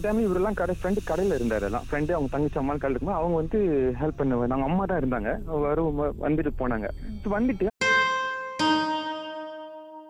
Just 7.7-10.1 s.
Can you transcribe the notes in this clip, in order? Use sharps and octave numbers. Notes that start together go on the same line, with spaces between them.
C5
D#4